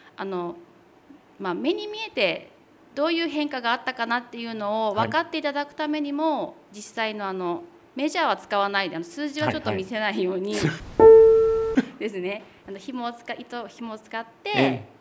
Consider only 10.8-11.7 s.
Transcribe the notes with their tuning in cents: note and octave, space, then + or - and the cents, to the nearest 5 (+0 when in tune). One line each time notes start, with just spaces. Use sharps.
A4 +25